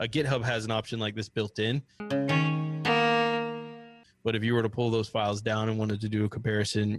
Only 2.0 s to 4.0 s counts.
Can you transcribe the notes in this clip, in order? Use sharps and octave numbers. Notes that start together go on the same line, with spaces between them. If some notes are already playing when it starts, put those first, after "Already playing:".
Already playing: G#3
C#3
D#3 C#4
A#3 B3